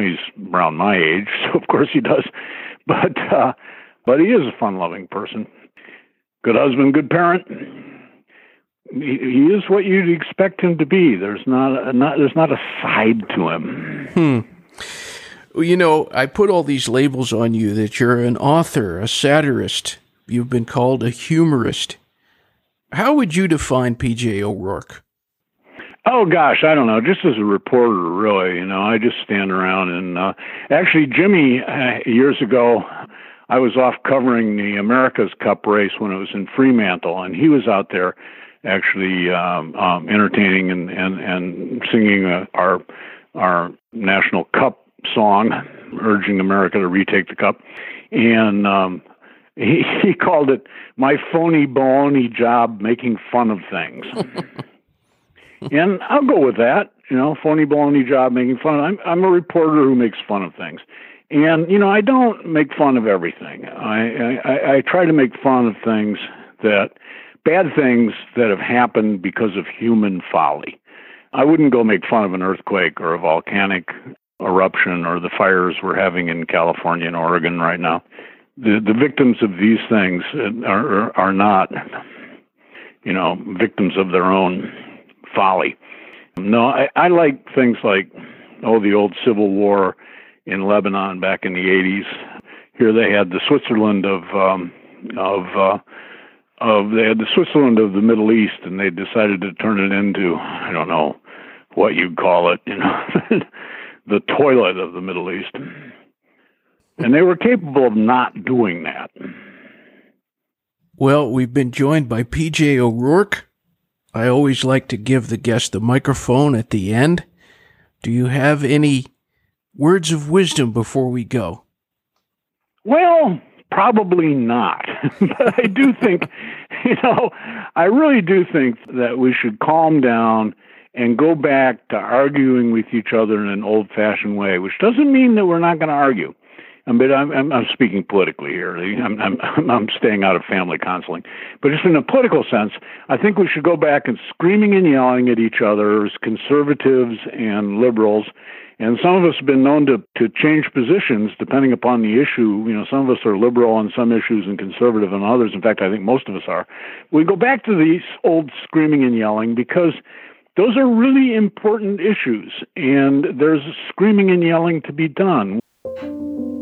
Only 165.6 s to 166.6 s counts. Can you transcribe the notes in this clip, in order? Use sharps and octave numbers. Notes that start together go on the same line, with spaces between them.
C5
D4
D4
B3